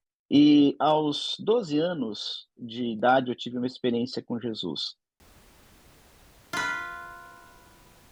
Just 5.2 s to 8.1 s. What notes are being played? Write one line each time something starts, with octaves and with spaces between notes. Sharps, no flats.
F4 B4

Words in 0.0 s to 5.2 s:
e aos 12 anos de idade eu tive uma experiência com Jesus.